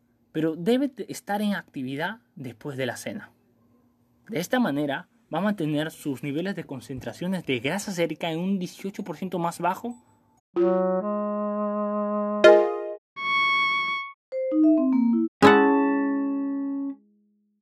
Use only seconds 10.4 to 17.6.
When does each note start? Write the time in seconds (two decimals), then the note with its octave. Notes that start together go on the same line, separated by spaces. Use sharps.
10.56 F#3 F4
11.02 G#3
12.44 F4 G#4 A#4 D#5 G#5
13.22 C#6
14.32 C5
14.52 D#4
14.64 E5
14.78 C4
14.93 A#3
15.13 E4
15.42 G#3 C#4 E4 F#5 A5